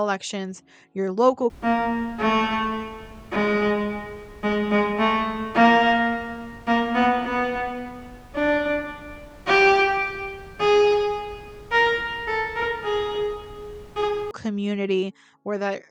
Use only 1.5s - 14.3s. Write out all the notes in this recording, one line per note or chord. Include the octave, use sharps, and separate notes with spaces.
A#3
A3
G#3
G#3
G#3
A3
A#3
A#3
B3
B3
D4
G4
G#4
A#4
A4
A#4
G#4
G#4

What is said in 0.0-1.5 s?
elections, your local